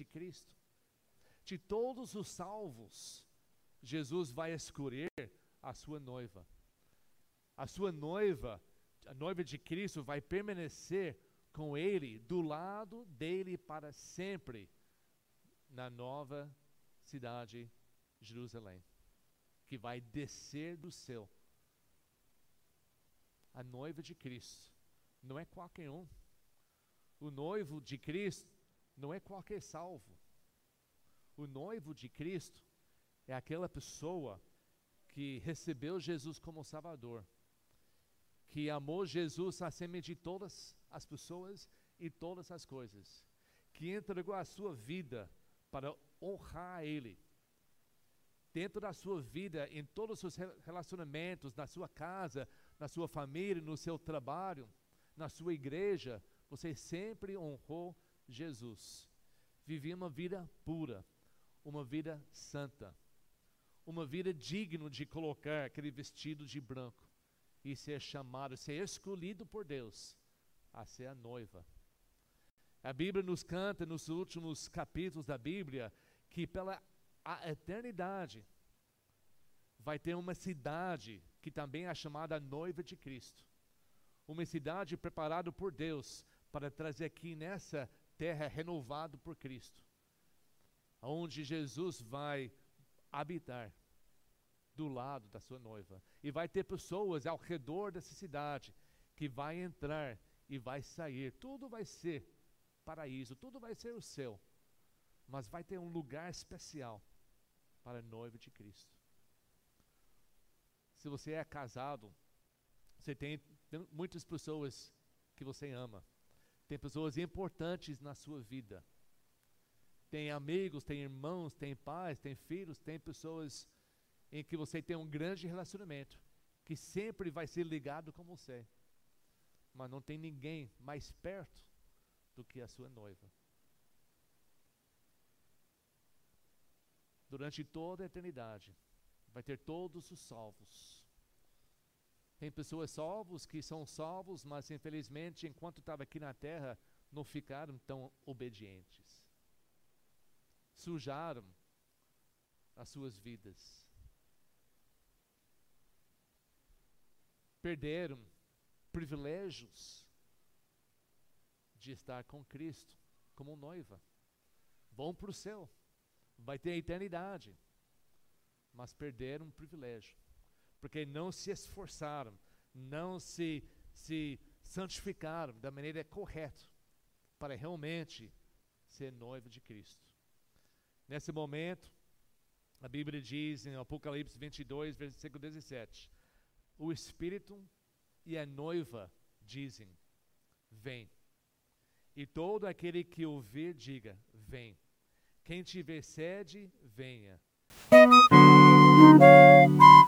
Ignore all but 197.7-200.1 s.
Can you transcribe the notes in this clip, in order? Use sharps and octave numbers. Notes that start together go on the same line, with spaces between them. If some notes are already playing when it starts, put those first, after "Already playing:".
B3 D#5
D#6
D3 F#3 B3 C6
D#4
C#5 F5
B5 C6